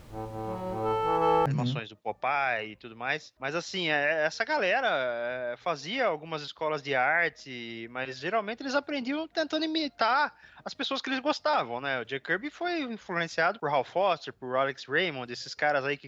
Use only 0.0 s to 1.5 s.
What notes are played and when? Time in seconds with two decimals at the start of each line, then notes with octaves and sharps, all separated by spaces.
0.09 A2
0.29 A2
0.47 F#3
0.66 A2
0.84 A4
1.02 E3
1.20 A4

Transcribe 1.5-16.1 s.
animações do Popeye e tudo mais. Mas assim, é, essa galera é, fazia algumas escolas de arte, mas geralmente eles aprendiam tentando imitar as pessoas que eles gostavam, né? O Jack Kirby foi influenciado por Hal Foster, por Alex Raymond, esses caras aí que